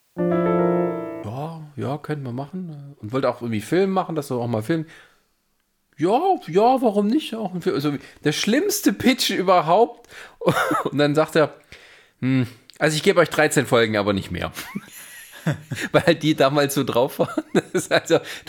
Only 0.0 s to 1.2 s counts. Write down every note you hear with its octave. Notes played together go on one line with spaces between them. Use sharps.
F3 D4
E4
A4
A#4